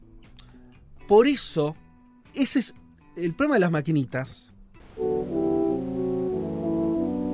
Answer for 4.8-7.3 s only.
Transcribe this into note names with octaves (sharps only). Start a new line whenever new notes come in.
E2 D3 F#3 B3 D4 F#4 A4
E4 G4
C3 F#3 C4
F#4
F#2 E3 A3
E4
F#2 F#3 B3 D4